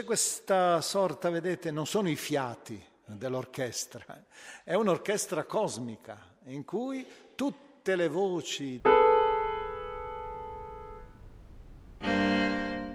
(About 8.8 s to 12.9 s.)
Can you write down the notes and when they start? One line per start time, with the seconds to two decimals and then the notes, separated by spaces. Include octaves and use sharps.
8.85 G#4 A4 B4
12.01 G2 A#3 C5